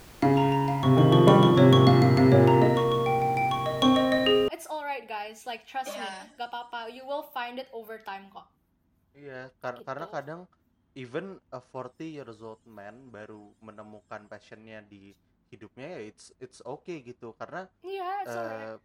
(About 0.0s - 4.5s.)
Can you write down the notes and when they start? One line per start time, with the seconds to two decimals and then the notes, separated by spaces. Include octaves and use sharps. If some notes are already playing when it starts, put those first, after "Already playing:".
0.22 C#3 F5
0.37 A#5
0.52 A#5
0.68 F5
0.83 C3 C#6
0.97 D#3 C#6
1.12 F3 C#6
1.27 G3 C#6
1.43 F3 C#6
1.57 C3 C#5
1.72 A#2 C#6
1.87 A#2 F5
2.02 A#2 F5
2.17 C3 F5
2.32 A#2 C#5
2.47 A#5
2.62 A#3 D#5
2.77 C#6
2.92 C#6
3.06 G5
3.22 G5
3.37 G5
3.51 C#6
3.66 D#5
3.82 C4 C#6
3.96 D#5
4.12 D#5
4.26 G#4